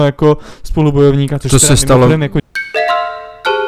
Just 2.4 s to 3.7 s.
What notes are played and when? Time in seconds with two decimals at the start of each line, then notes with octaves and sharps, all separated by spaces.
2.55 G6 C#7
2.75 A4 D#5 F5 B6
2.88 F5 C6 E6 F6
3.45 G4 G#4 C5 A5 F6 F#6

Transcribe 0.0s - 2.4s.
jako spolubojovníka, což To se stalo, jako